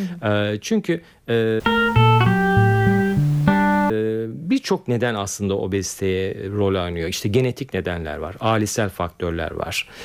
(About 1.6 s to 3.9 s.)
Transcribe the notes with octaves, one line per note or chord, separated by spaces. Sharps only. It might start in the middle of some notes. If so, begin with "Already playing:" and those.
A3 A#4
A#2 A4
F#4
F#3 G4
A2
G3
D3
G3 D4